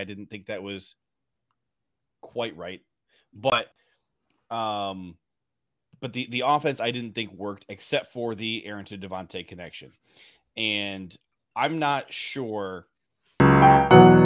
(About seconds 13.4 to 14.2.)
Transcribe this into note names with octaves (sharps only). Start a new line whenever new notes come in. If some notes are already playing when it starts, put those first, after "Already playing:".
Already playing: C#2 C#3 F#3
G5
E2 B2 F#3 F#5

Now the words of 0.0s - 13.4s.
I didn't think that was quite right. But um but the the offense I didn't think worked except for the Aaron to Davante connection. And I'm not sure